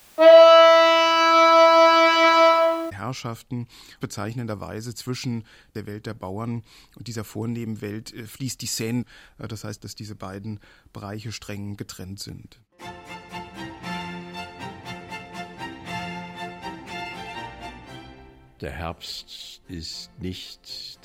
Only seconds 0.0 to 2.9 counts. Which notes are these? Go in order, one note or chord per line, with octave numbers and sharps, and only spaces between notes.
E4 E5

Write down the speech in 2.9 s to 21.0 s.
Herrschaften. Bezeichnenderweise zwischen der Welt der Bauern und dieser vornehmen Welt äh, fließt die Seine. Äh, das heißt, dass diese beiden Bereiche streng getrennt sind. Der Herbst ist nicht